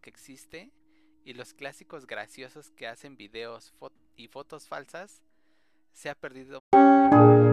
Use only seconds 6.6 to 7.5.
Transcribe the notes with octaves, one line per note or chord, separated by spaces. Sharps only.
C#4 G4 G5
A#2 D4 G#4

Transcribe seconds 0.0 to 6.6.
que existe y los clásicos graciosos que hacen videos y fotos falsas, se ha perdido